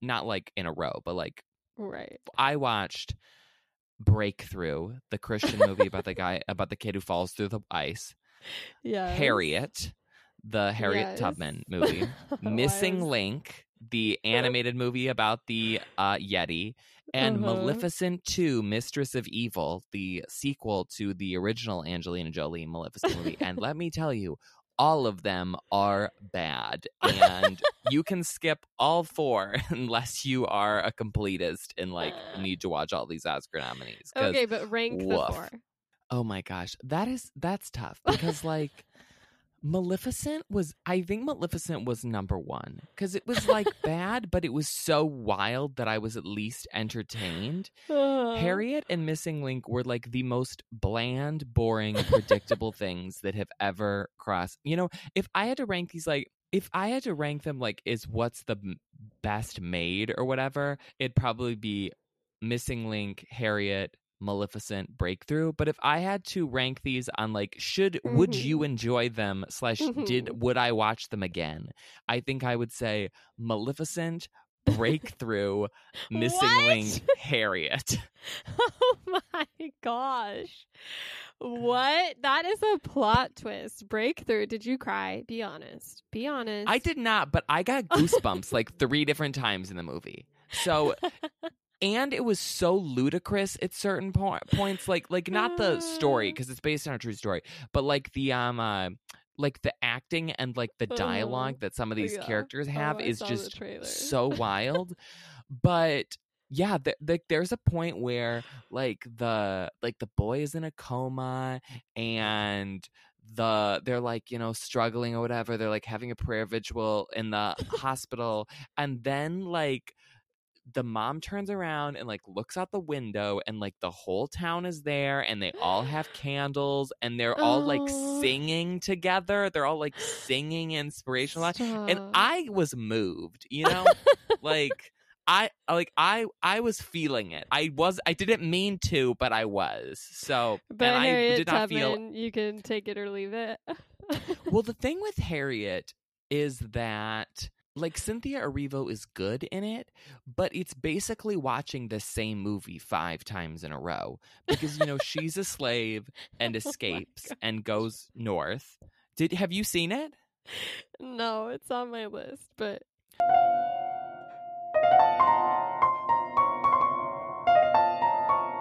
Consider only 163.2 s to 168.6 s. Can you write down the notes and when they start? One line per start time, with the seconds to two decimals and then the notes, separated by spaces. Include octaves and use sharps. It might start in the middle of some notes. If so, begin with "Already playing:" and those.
Already playing: F5
163.29 F#5
163.34 F5
164.74 D#5
164.83 F5
164.91 F#5
164.99 A5
165.20 C6
165.27 A#5
165.82 C6
166.09 A#5
166.37 C#6
166.64 C#6
166.72 C6
166.81 C#6
167.47 F5
167.55 D#5
167.62 F5
167.74 A5
168.02 A#5
168.29 C#6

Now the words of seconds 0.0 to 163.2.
not like in a row, but like right. I watched Breakthrough, the Christian movie about the guy about the kid who falls through the ice. Yeah. Harriet, the Harriet Yes. Tubman movie. Missing Was- Link, the animated movie about the uh, Yeti, and Uh-huh. Maleficent 2, Mistress of Evil, the sequel to the original Angelina Jolie Maleficent movie. and let me tell you, all of them are bad. And you can skip all four unless you are a completist and like uh. need to watch all these Oscar nominees. Okay, but rank the four. Oh my gosh, that is that's tough because like Maleficent was I think Maleficent was number 1 cuz it was like bad but it was so wild that I was at least entertained. Uh, Harriet and Missing Link were like the most bland, boring, predictable things that have ever crossed. You know, if I had to rank these like if I had to rank them like is what's the best made or whatever, it'd probably be Missing Link, Harriet, Maleficent, Breakthrough. But if I had to rank these on like should would Mhm. you enjoy them slash did Mhm. would I watch them again? I think I would say Maleficent, Breakthrough, Missing What? Link, Harriet. Oh my gosh. What? That is a plot twist. Breakthrough. Did you cry? Be honest. Be honest. I did not, but I got goosebumps like three different times in the movie. So, and it was so ludicrous at certain po- points, like like not the story because it's based on a true story, but like the um uh, like the acting and like the Uh-huh. dialogue that some of these Yeah. characters Oh, have I is just so wild. but yeah, th- th- there's a point where like the like the boy is in a coma and the they're like you know struggling or whatever they're like having a prayer vigil in the hospital and then like the mom turns around and like looks out the window and like the whole town is there and they all have candles and they're all like Oh. singing together they're all like singing inspirational and I was moved, you know? like I like I I was feeling it. I was I didn't mean to, but I was. So But and I Harriet did not feel Tubman, you can take it or leave it. Well, the thing with Harriet is that like Cynthia Erivo is good in it, but it's basically watching the same movie five times in a row because you know she's a slave and Oh escapes God. and goes north. Did have you seen it? no, it's on my list, but